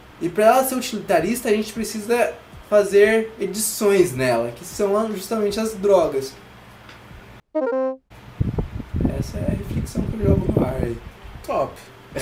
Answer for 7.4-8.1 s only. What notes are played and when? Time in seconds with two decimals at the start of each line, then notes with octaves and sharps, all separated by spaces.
7.55 D#4
7.61 C4
7.66 A#4
7.72 C4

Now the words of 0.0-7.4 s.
E para ela ser utilitarista, a gente precisa fazer edições nela, que são justamente as drogas.